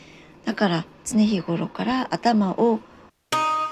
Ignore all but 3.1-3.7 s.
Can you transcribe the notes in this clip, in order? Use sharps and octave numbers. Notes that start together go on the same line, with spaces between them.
D#4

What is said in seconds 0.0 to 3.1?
だから常日頃から頭を、